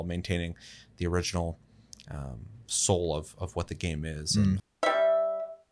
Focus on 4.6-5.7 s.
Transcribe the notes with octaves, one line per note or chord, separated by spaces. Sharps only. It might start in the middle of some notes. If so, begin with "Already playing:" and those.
G3 E5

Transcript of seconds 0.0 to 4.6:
maintaining the original um, soul of, of what the game is. And